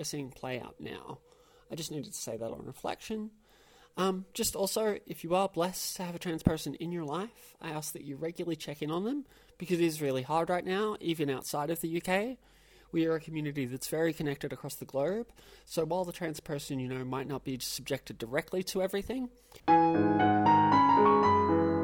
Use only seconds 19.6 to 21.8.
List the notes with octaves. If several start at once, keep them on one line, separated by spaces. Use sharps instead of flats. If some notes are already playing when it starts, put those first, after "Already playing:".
E3 G#5
G#2
G#2 F#5
D#3 A#5
C#4 B5
A#5
G#3
C#6
F#2 B5
E3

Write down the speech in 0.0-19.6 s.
we're seeing play out now. I just needed to say that on reflection. Um, just also, if you are blessed to have a trans person in your life, I ask that you regularly check in on them because it is really hard right now, even outside of the UK. We are a community that's very connected across the globe, so while the trans person, you know, might not be subjected directly to everything,